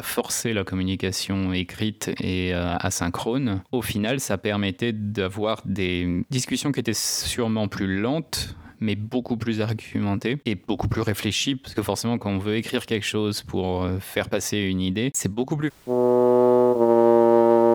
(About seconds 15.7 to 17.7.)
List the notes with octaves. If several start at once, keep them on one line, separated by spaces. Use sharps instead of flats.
B2
A#2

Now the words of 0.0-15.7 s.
forçait la communication écrite et euh, asynchrone, au final, ça permettait d'avoir des discussions qui étaient sûrement plus lentes, mais beaucoup plus argumenté et beaucoup plus réfléchi, parce que forcément, quand on veut écrire quelque chose pour euh, faire passer une idée, c'est beaucoup plus